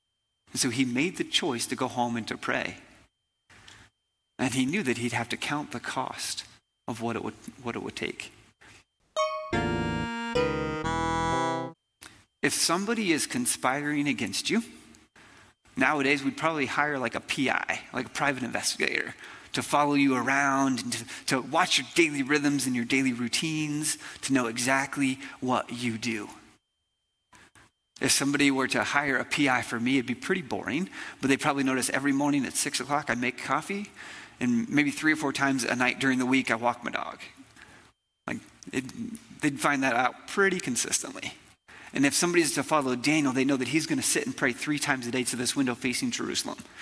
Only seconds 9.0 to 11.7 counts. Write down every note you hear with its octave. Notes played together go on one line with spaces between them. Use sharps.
D#5 C#6
A1 E2 D3 A#3 F4
C#2 D#3 B4
E1 E3
C3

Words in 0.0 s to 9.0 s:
And so he made the choice to go home and to pray. And he knew that he'd have to count the cost of what it would, what it would take.